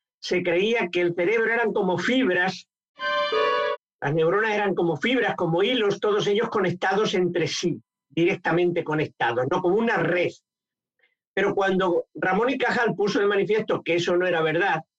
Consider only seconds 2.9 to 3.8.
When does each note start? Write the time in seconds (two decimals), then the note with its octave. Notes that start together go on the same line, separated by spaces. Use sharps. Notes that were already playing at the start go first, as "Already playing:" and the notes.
3.00 D5 C6 G6
3.32 A4 B4 C#5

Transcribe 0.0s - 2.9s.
se creía que el cerebro eran como fibras,